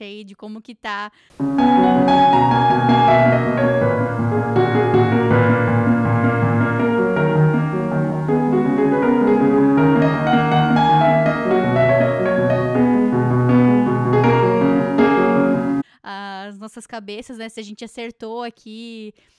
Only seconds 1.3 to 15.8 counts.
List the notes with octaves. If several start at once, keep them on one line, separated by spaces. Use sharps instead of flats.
C#3
B3 G#5
F#3
F#5
C#3
G#5
C#3
B2 A#5
A#3 G#5
B2 G#5
A#3 G#5
B2 E5
A#3
D#5
B2
C#5
A#3
A#2 B4
A#3
A#2
G#4
A#3
A#2 F#4
A#3 G#4
A#2 F#4
A#3 A#4
A#2 B4
A#3
A#2
A#3
A#2
A#3
A#2
A#3
A#3 A#4
F#3
D#3 A#4
D#3
A#3
F#3
D#3
D#3
B3 G#4
G#3
F#4
C#3
G#4
C#3
B4
B3 A#4
G#3
G#4
C#3
G#4
C#3
D#3 A#4
A#3
D#5
D#3
F#5
A#3
D#3 F#5
A#3
G#5
D#3
E5
A#3
A#3 D#5
F#3
F#4
B2
E5
B2
C#5
A#3 D#5
F#3
C#5
B2
D#5
B2
B3 G#4
G#3
B2
B2
B3
G#3
B2
B2
G#4
A#3 A#4
F#3
C#3
C#3
A#3 G#4
F#3
C#3
C#3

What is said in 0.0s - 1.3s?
aí de como que tá